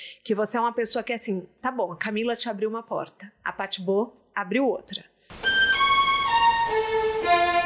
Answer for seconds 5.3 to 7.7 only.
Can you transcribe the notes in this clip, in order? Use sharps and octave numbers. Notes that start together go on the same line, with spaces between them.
G6
C#6
A#5
A4
F4